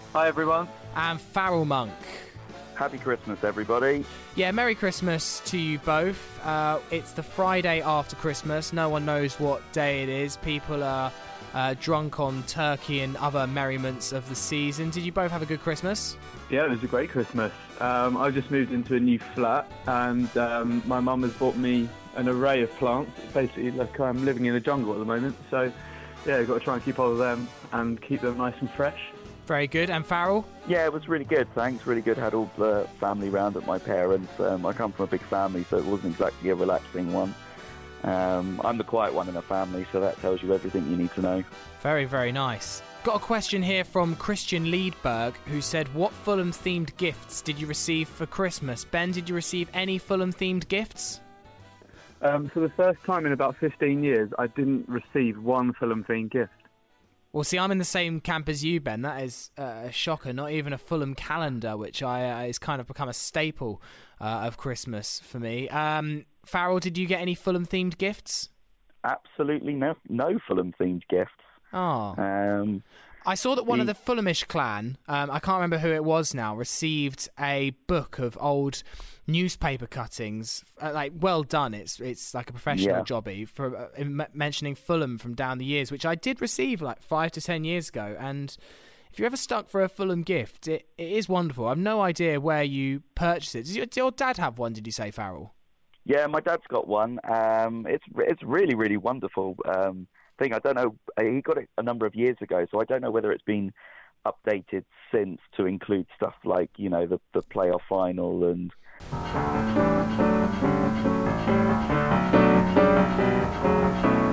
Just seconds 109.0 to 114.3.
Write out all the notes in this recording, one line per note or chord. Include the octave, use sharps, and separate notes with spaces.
E1
D2 D3 A3
A2
E3 G3 D4
A2
F#3 A3 D4
G2
D3 G3 C#4
A2
F#3 A3 C#4
A1
A2 G3
D2
D3 A3 D4
B1
B2 F#3 A3 D4
F#2
C#3 G3 D4 G4
B1
B2 G3
E1
D2 C#3 F#3
B1
B2 A3 C#4 E4